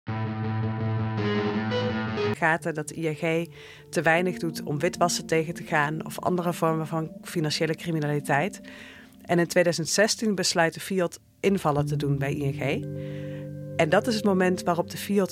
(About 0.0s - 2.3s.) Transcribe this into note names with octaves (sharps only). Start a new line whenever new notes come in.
A2
A2
A2
A2
A2
A2
G#3
A2
A2
A2 B4
A2
A2
G#4